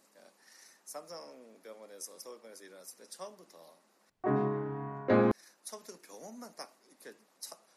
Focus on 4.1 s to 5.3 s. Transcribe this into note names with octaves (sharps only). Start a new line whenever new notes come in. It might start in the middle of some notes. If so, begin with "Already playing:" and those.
C#3 G#3 D#4 F#4
A#2 G#3 C4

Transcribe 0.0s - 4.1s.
그러니까 삼성병원에서 서울병원에서 일어났을 때 처음부터